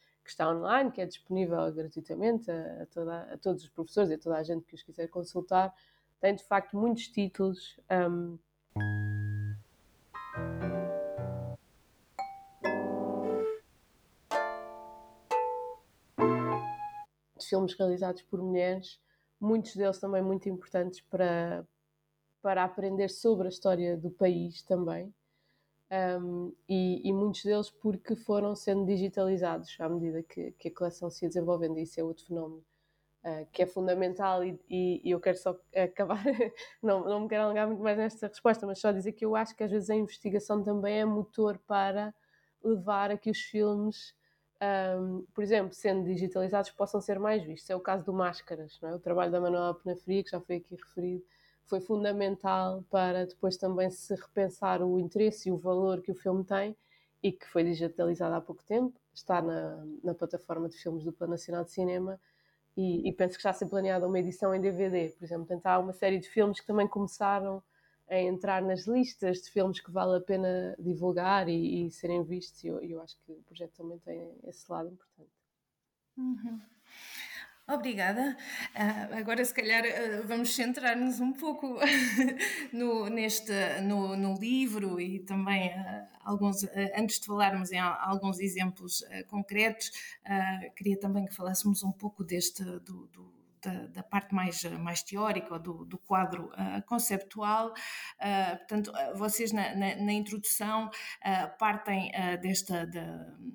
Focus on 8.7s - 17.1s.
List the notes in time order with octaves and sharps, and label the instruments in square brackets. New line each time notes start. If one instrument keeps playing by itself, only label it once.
[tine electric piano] G#2 G#6
[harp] B5 C6 D#6 E6 G#6 A#6
E2 B2 D#5 G6
F3 C4 F#4 G4 A#4 D5
D4 G4
G4
F#2 B2
[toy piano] G5
[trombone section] G#2 G3 B3 [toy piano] F#4 D#5 A#5
[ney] A4
[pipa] A3 F4 D5
A4 B4
[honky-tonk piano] B2 E4 A4 C6
G#5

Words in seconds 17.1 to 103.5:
de filmes realizados por mulheres, muitos deles também muito importantes para, para aprender sobre a história do país também. Um, e, e, muitos deles porque foram sendo digitalizados à medida que, que, a coleção se ia desenvolvendo, e isso é outro fenómeno uh, que é fundamental e, e, eu quero só acabar, não, não me quero alongar muito mais nesta resposta, mas só dizer que eu acho que às vezes a investigação também é motor para levar a que os filmes, um, por exemplo, sendo digitalizados, possam ser mais vistos. É o caso do Máscaras, não é? o trabalho da Manuela Penafria, que já foi aqui referido, foi fundamental para depois também se repensar o interesse e o valor que o filme tem e que foi digitalizado há pouco tempo, está na, na plataforma de filmes do Plano Nacional de Cinema e, e, penso que está a ser planeada uma edição em DVD, por exemplo. Portanto, há uma série de filmes que também começaram a entrar nas listas de filmes que vale a pena divulgar e, e serem vistos, e eu, eu, acho que o projeto também tem esse lado importante. Uhum. Obrigada. Uh, agora, se calhar, uh, vamos centrar-nos um pouco no, neste, no, no, livro e também uh, alguns, antes de falarmos em alguns exemplos concretos, queria também que falássemos um pouco deste do, do da, da, parte mais, mais teórica, do, do quadro uh, conceptual. Uh, portanto, vocês na, na, na introdução uh, partem desta da,